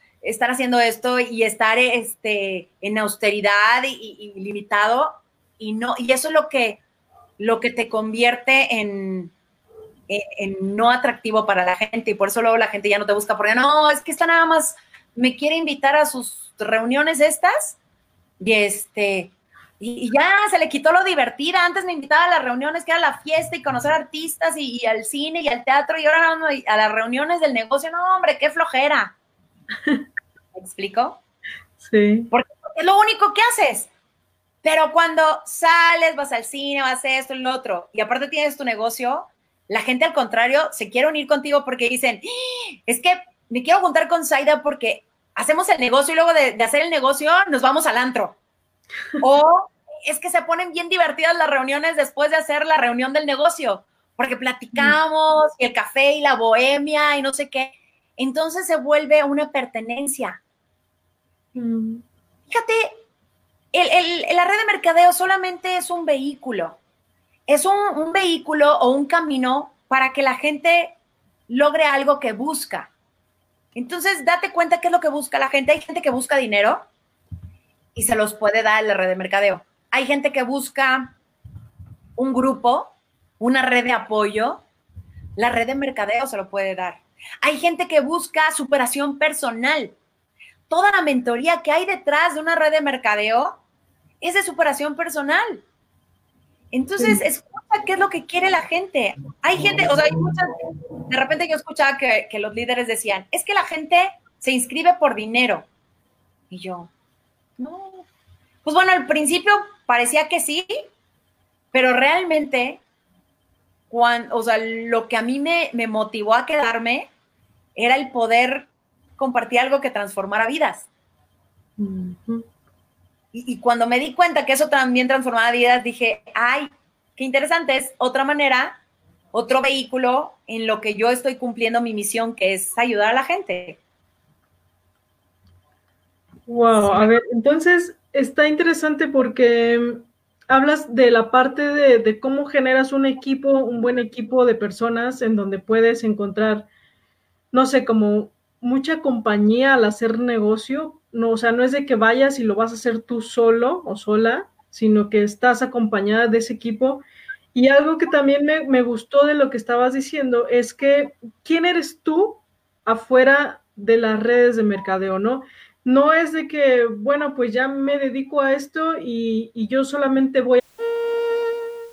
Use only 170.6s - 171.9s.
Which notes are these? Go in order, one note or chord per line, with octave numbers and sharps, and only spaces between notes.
A#4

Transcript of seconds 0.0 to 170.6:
estar haciendo esto y estar este, en austeridad y, limitado. Y, no, y eso es lo que, lo que te convierte en, en, no atractivo para la gente. Y por eso luego la gente ya no te busca porque no, es que está nada más, me quiere invitar a sus reuniones estas. Y este, y, ya se le quitó lo divertida. Antes me invitaba a las reuniones que era la fiesta y conocer artistas y, al cine y al teatro y ahora no, a las reuniones del negocio. No, hombre, qué flojera. ¿Me explico? Sí. Porque es lo único que haces. Pero cuando sales, vas al cine, vas a esto, y lo otro, y aparte tienes tu negocio, la gente al contrario se quiere unir contigo porque dicen, ¡Ah! es que me quiero juntar con Saida porque hacemos el negocio y luego de, de hacer el negocio nos vamos al antro. O es que se ponen bien divertidas las reuniones después de hacer la reunión del negocio, porque platicamos y el café y la bohemia y no sé qué. Entonces se vuelve una pertenencia. Mm. Fíjate, la red de mercadeo solamente es un vehículo. Es un, un vehículo o un camino para que la gente logre algo que busca. Entonces, date cuenta qué es lo que busca la gente. Hay gente que busca dinero, y se los puede dar la red de mercadeo. Hay gente que busca un grupo, una red de apoyo, la red de mercadeo se lo puede dar. Hay gente que busca superación personal. Toda la mentoría que hay detrás de una red de mercadeo es de superación personal. Entonces, escucha qué es lo que quiere la gente. Hay gente, o sea, hay muchas, de repente yo escuchaba que, que los líderes decían, es que la gente se inscribe por dinero. Y yo, no. Pues bueno, al principio parecía que sí, pero realmente, cuando, o sea, lo que a mí me, motivó a quedarme era el poder compartir algo que transformara vidas. y, y, cuando me di cuenta que eso también transformaba vidas, dije, ay, qué interesante, es otra manera, otro vehículo en lo que yo estoy cumpliendo mi misión, que es ayudar a la gente. Wow, a ver, entonces está interesante porque hablas de la parte de, cómo generas un equipo, un buen equipo de personas en donde puedes encontrar, no sé, como mucha compañía al hacer negocio. No, o sea, no es de que vayas y lo vas a hacer tú solo o sola, sino que estás acompañada de ese equipo. Y algo que también me, me gustó de lo que estabas diciendo es que, ¿quién eres tú afuera de las redes de mercadeo, no? No es de que, bueno, pues ya me dedico a esto y, yo solamente voy